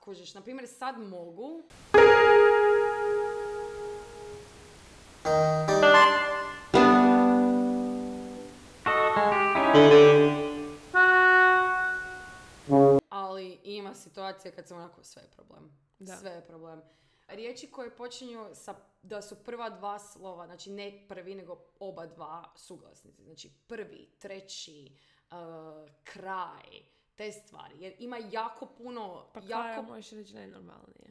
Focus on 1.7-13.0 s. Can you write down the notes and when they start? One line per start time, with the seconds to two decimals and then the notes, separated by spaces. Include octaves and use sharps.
1.94 G#4 A#4
5.25 D#3 D#4
5.68 G3 D#4 D5
5.83 D4
5.94 A5 C6
6.74 G3 B3 D4
8.86 F#4 A4 D#5
9.16 G#3
9.32 G4
9.55 C#4 D#4 E4
9.74 D3
9.91 D3 G4
10.95 F#4
12.70 C#3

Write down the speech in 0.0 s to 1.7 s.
kužiš? Na primjer, sad mogu,